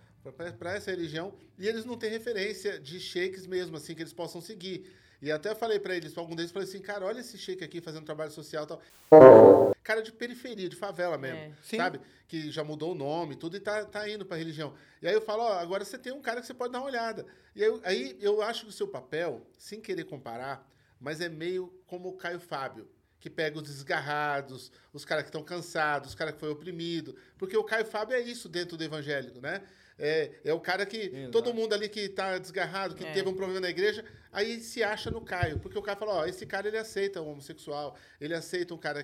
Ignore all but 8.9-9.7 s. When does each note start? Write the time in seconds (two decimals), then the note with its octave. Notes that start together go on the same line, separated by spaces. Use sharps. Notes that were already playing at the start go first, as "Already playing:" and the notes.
9.12 D#3
9.20 C3
9.31 A2
9.43 G2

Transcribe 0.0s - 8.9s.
para essa religião, e eles não têm referência de sheiks mesmo, assim, que eles possam seguir. E até eu falei para eles, pra algum deles, falei assim, cara, olha esse sheik aqui fazendo trabalho social e tal.